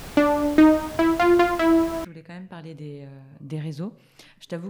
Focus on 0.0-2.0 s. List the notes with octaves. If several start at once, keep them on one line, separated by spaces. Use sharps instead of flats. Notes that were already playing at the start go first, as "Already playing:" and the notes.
D4
D#4
E4
F4
F4
E4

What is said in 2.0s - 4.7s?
voulais quand même parler des, des réseaux. Je t'avoue